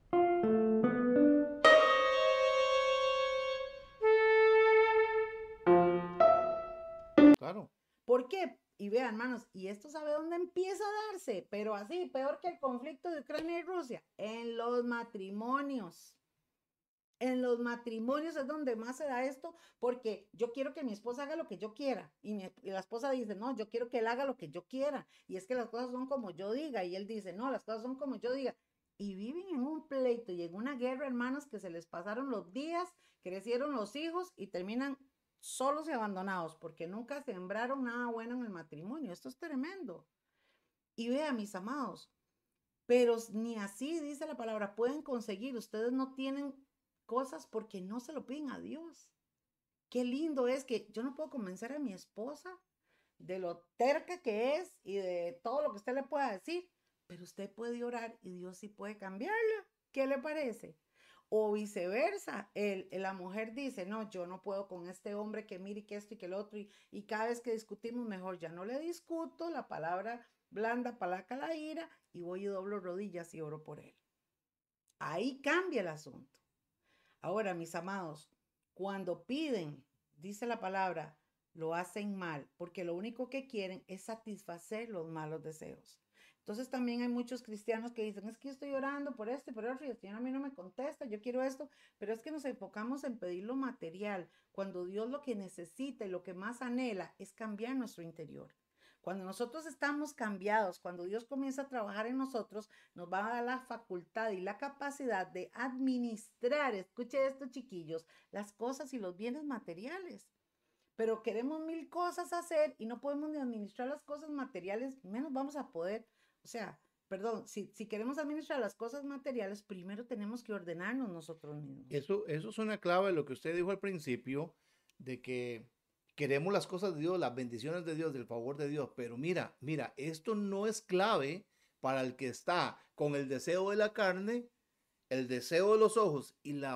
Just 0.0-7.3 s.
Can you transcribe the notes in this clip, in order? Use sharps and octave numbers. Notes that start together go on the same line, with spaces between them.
F4
A3
B3
D4
C5 C#5 D#5
A4
F3
E5
D4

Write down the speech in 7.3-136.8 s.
Claro. ¿Por qué? Y vean, hermanos, y esto sabe dónde empieza a darse, pero así, peor que el conflicto de Ucrania y Rusia, en los matrimonios. En los matrimonios es donde más se da esto, porque yo quiero que mi esposa haga lo que yo quiera. Y, la esposa dice, no, yo quiero que él haga lo que yo quiera. Y es que las cosas son como yo diga. Y él dice, no, las cosas son como yo diga. Y viven en un pleito y en una guerra, hermanos, que se les pasaron los días, crecieron los hijos y terminan solos y abandonados porque nunca sembraron nada bueno en el matrimonio. Esto es tremendo. Y vea, mis amados, pero ni así dice la palabra, pueden conseguir. Ustedes no tienen cosas porque no se lo piden a Dios. Qué lindo es que yo no puedo convencer a mi esposa de lo terca que es y de todo lo que usted le pueda decir, pero usted puede orar y Dios sí puede cambiarla. ¿Qué le parece? O viceversa, el, la mujer dice, no, yo no puedo con este hombre que mire que esto y que el otro, y, y cada vez que discutimos, mejor ya no le discuto, la palabra blanda palaca la ira, y voy y doblo rodillas y oro por él. Ahí cambia el asunto. Ahora, mis amados, cuando piden, dice la palabra, lo hacen mal, porque lo único que quieren es satisfacer los malos deseos. Entonces también hay muchos cristianos que dicen, es que yo estoy orando por esto y por otro, y el Señor a mí no me contesta, yo quiero esto, pero es que nos enfocamos en pedir lo material, cuando Dios lo que necesita y lo que más anhela es cambiar nuestro interior. Cuando nosotros estamos cambiados, cuando Dios comienza a trabajar en nosotros, nos va a dar la facultad y la capacidad de administrar, escuche esto chiquillos, las cosas y los bienes materiales. Pero queremos mil cosas hacer y no podemos ni administrar las cosas materiales, menos vamos a poder o sea, perdón, si, si, queremos administrar las cosas materiales, primero tenemos que ordenarnos nosotros mismos. Eso, eso es una clave de lo que usted dijo al principio, de que queremos las cosas de Dios, las bendiciones de Dios, del favor de Dios. Pero mira, mira, esto no es clave para el que está con el deseo de la carne, el deseo de los ojos y la